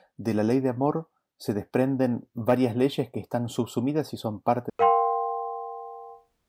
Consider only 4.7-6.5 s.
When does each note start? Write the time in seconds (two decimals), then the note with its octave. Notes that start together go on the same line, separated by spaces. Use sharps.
4.79 A#4 F5 G5 C6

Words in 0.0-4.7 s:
de la ley de amor se desprenden varias leyes que están subsumidas y son parte